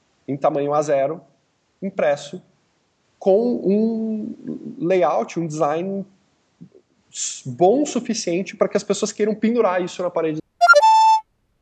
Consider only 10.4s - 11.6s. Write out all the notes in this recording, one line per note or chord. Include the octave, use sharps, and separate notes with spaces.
F5
F6
D5
A5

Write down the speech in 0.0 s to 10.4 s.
em tamanho A0, impresso, com um layout, um design bom o suficiente para que as pessoas queiram pendurar isso na parede